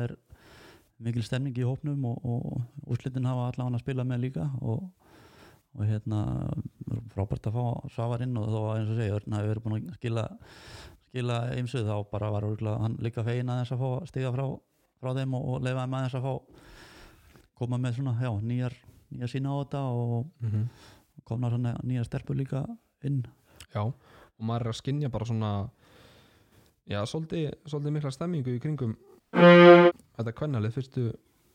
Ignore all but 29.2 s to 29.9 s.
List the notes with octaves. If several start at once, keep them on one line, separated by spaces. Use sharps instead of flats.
F3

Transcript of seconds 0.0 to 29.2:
er mikil stemning í hópnum og, og úrslitin hafa allavega að spila með líka og, og hérna frábært að fá Svavar inn og þó að eins og segja, Örn hafi verið búin að skila skila ymsuð þá bara var hann líka fegin aðeins að fá að stiga frá, frá þeim og, og leifa þeim aðeins að fá koma með svona, já, nýjar nýjar sína á þetta og mm -hmm. komna svona nýja stelpur líka inn Já, og maður er að skinja bara svona já, svolítið, svolítið mikla stemmingu í kringum